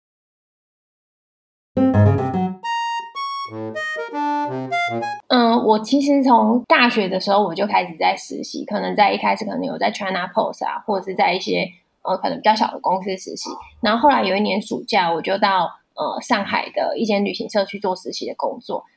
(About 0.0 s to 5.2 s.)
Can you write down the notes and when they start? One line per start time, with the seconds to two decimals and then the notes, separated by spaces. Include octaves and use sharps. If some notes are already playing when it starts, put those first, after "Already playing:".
1.77 C4
1.94 G#2
2.06 C#3
2.18 C3
2.34 F#3
2.64 A#5
3.16 C#6
3.49 A2
3.75 D#5
3.98 A#4
4.13 D4
4.48 C3
4.71 F5
4.89 A#2
5.02 G#5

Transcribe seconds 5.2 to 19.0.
嗯，我其实从大学的时候我就开始在实习，可能在一开始可能有在 China Post 啊，或者是在一些 呃可能比较小的公司实习。然后后来有一年暑假，我就到呃上海的一间旅行社去做实习的工作。